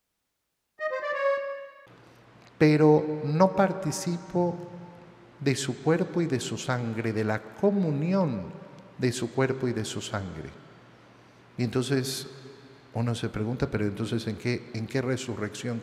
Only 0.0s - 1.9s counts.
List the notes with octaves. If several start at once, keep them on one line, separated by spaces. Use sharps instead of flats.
D#5
C5
D5
C#5